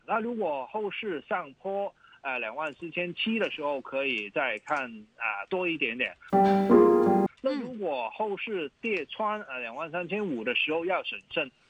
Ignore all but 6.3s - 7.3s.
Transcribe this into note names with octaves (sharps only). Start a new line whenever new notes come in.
G3
A#3 F4 G#4
G3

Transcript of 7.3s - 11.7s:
那如果后市跌穿呃两万三千五的时候要审慎。